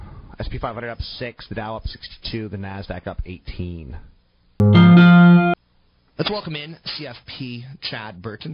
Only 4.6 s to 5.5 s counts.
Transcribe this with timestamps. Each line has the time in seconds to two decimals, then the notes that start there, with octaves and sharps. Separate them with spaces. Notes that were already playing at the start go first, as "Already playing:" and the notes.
Already playing: G#2
4.75 F3 F4
4.97 F4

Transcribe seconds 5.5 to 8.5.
Let's welcome in CFP Chad Burton.